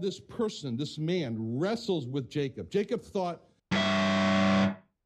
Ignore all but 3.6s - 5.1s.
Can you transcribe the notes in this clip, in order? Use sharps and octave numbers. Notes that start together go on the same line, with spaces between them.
G2 E5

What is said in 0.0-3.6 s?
this person, this man, wrestles with Jacob. Jacob thought,